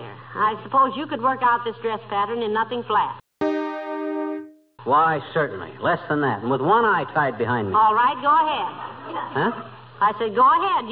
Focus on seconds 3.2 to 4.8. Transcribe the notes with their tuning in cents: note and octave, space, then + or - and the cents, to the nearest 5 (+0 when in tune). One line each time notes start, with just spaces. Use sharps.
D#4 -25 G4 +10 D#5 +0